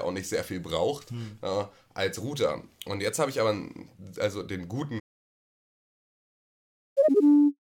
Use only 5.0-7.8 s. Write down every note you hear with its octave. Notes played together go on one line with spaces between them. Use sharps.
C#5
D#5
C#4
G#4
D4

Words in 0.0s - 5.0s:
auch nicht sehr viel braucht, Hm. Ja, als Router. Und jetzt habe ich aber also den guten